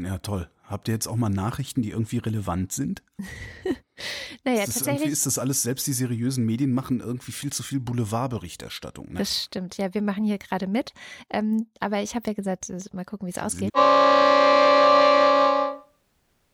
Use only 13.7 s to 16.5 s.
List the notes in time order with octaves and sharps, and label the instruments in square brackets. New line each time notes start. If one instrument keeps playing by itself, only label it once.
[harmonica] C#4 C5 D5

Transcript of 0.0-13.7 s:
Ja, toll. Habt ihr jetzt auch mal Nachrichten, die irgendwie relevant sind? naja, Das ist, irgendwie tatsächlich. ist das alles, selbst die seriösen Medien machen irgendwie viel zu viel Boulevardberichterstattung. Ne? Das stimmt, ja, wir machen hier gerade mit. Ähm, aber ich habe ja gesagt, mal gucken, wie es Das ist ausgeht.